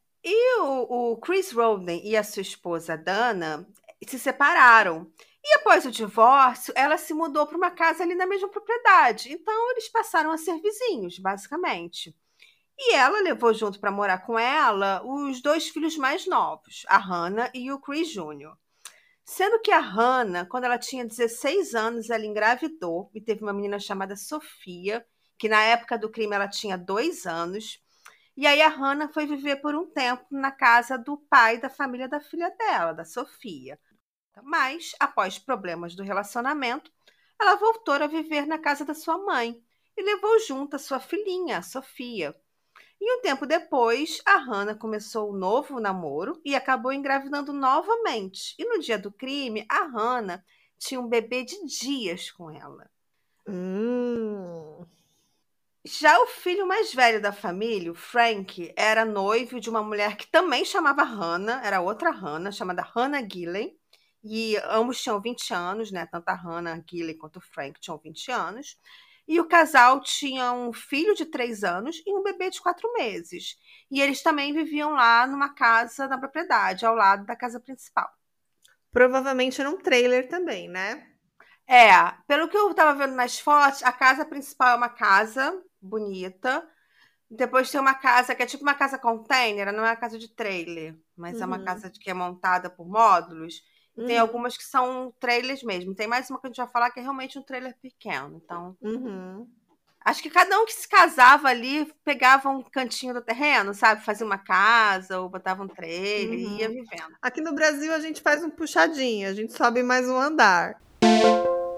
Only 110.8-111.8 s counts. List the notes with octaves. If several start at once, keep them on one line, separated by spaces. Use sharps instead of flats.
A3 F4
C5 F5
C5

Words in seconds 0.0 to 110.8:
E o, o Chris Roden e a sua esposa Dana se separaram. E após o divórcio, ela se mudou para uma casa ali na mesma propriedade. Então, eles passaram a ser vizinhos, basicamente. E ela levou junto para morar com ela os dois filhos mais novos, a Hannah e o Chris Jr. Sendo que a Hannah, quando ela tinha 16 anos, ela engravidou e teve uma menina chamada Sofia, que na época do crime ela tinha dois anos. E aí a Hannah foi viver por um tempo na casa do pai da família da filha dela, da Sofia. Mas, após problemas do relacionamento, ela voltou a viver na casa da sua mãe e levou junto a sua filhinha, a Sofia. E um tempo depois, a Hannah começou um novo namoro e acabou engravidando novamente. E no dia do crime, a Hannah tinha um bebê de dias com ela. Hum. Já o filho mais velho da família, o Frank, era noivo de uma mulher que também chamava Hannah, era outra Hannah, chamada Hannah Gillen. E ambos tinham 20 anos, né? Tanto a Hannah Gillen quanto o Frank tinham 20 anos. E o casal tinha um filho de três anos e um bebê de quatro meses. E eles também viviam lá numa casa na propriedade, ao lado da casa principal. Provavelmente num trailer também, né? É, pelo que eu estava vendo nas fotos, a casa principal é uma casa bonita. Depois tem uma casa que é tipo uma casa container, não é uma casa de trailer, mas uhum. é uma uhum. casa que é montada por módulos. Uhum. Tem algumas que são trailers mesmo. Tem mais uma que a gente vai falar que é realmente um trailer pequeno. Então. Uhum. Acho que cada um que se casava ali pegava um cantinho do terreno, sabe? Fazia uma casa ou botava um trailer uhum. e ia uhum. vivendo. Aqui no Brasil a gente faz um puxadinho, a gente sobe mais um andar.